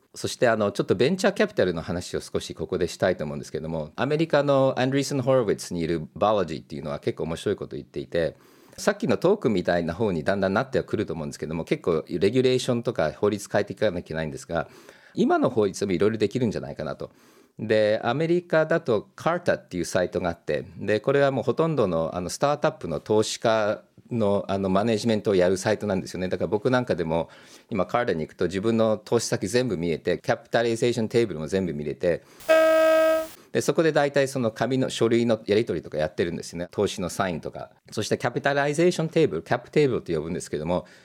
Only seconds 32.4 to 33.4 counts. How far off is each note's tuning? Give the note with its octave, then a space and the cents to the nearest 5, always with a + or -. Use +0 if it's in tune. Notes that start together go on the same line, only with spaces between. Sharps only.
D#4 +45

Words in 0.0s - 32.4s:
そしてあのちょっとベンチャーキャピタルの話を少しここでしたいと思うんですけどもアメリカのアンドリーソン・ホロウィッツにいるバオロジーっていうのは結構面白いことを言っていてさっきのトークみたいな方にだんだんなってはくると思うんですけども結構レギュレーションとか法律変えていかなきゃいけないんですが今の法律もいろいろできるんじゃないかなと。でアメリカだと Carta っていうサイトがあってでこれはもうほとんどのあのスタートアップの投資家のあのマネジメントをやるサイトなんですよね。だから僕なんかでも 今 Carta に行くと自分の投資先全部見えて capitalization table も全部見れて